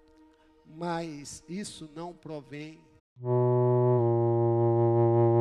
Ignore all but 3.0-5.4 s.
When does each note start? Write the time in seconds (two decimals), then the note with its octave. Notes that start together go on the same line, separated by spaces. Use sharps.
3.19 B2
4.00 A#2